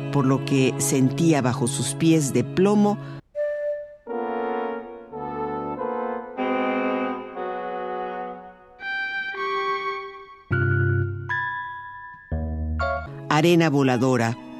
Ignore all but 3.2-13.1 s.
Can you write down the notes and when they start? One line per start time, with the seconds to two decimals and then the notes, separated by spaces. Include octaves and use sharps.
3.36 D5
4.09 A#3 B3 C#4 F4 A4 A#4
5.12 D2 B3 A4
5.77 A#3 B3 F4 A4 B4 C5
6.37 B2 G#3 C4
7.35 F#3 B3 F#4 G#4
8.81 G5
9.34 G4 C#6
10.51 G2 C3 F4 F6 F#6
11.29 B5 G#6 A6
12.32 D#2
12.80 C#5 E5 F5 C#6 F6